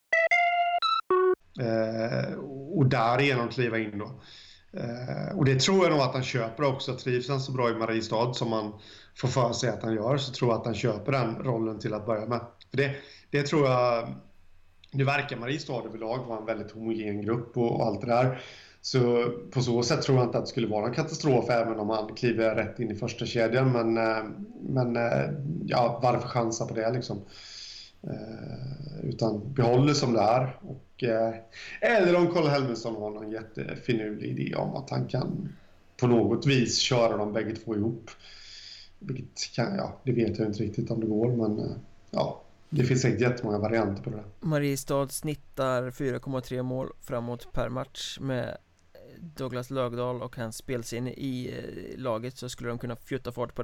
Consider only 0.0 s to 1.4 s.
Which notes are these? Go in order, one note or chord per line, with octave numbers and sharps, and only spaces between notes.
E5
F5
E6
F#4